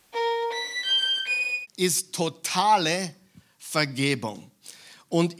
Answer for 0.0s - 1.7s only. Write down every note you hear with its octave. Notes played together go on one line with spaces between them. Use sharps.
A#4
B6
G6
D#7